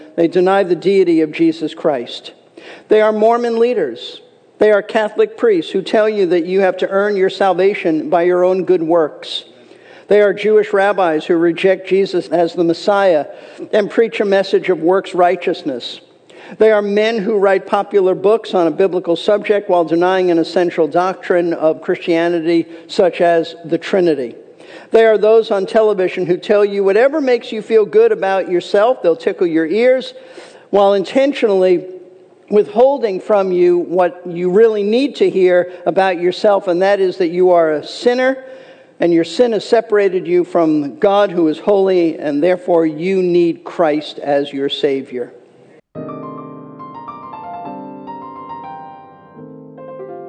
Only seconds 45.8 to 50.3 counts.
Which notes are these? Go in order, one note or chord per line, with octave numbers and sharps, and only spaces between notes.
C3 D#3 A3 D4 D#5
D6
C6
D6
C6
A#5
D6
C6
A5
F5
A5
D3 G3 C4 A5
A#5
C6
C6
A#5
G5
D#3 A3 C4
C5
C5
G4
F4